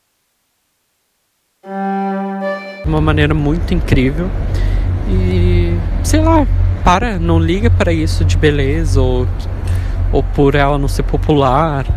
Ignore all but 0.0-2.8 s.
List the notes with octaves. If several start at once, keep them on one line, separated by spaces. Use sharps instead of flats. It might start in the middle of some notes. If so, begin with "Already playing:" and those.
G3
D5